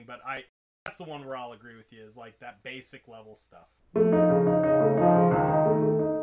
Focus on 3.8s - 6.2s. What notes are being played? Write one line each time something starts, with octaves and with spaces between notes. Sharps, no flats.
F3 A3
D#4
C#3
D#4
C#3 D#4
A3
F3 D#4
C#3
C#2 D#3
D#4
A3
A3
D#4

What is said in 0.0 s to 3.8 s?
But I that's the one where I'll agree with you is like that basic level stuff.